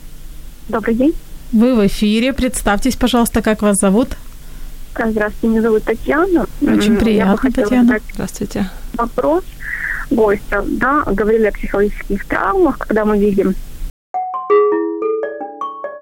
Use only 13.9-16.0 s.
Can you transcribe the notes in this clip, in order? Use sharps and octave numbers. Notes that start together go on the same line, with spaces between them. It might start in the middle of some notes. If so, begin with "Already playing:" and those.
F#5
C6
G#4
E4
A4
D5
D4
C#6
D5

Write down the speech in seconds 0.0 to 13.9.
Добрый день. Вы в эфире. Представьтесь, пожалуйста, как вас зовут? Здравствуйте, меня зовут Татьяна. Очень приятно, Я Татьяна. Здравствуйте. Вопрос гостя. Да, говорили о психологических травмах, когда мы видим